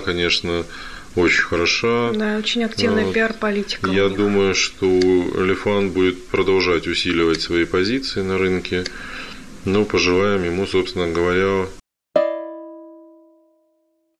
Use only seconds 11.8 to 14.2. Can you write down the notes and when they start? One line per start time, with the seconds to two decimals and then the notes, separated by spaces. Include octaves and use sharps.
12.16 E4 D5 D#5 F5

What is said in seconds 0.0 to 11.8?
конечно, очень хороша. Да, очень активная вот. пиар-политика. Я думаю, что Лифан будет продолжать усиливать свои позиции на рынке. Ну, пожелаем ему, собственно говоря,